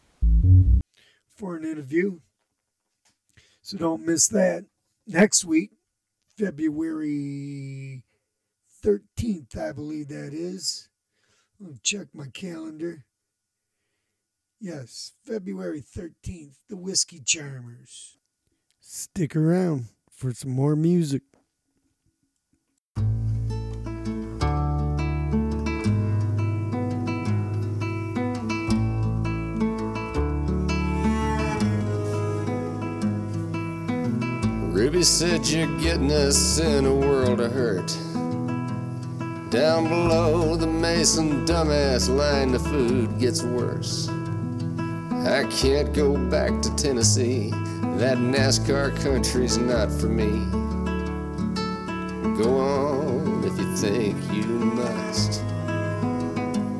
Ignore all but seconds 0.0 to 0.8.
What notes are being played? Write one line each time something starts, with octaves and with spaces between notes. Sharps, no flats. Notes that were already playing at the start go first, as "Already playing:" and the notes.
A1
F#2
B1